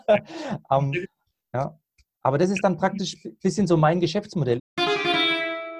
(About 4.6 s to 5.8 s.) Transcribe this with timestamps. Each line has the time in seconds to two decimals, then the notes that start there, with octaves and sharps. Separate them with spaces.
4.78 F4
4.87 G#4
4.96 G4
5.05 F4
5.14 E4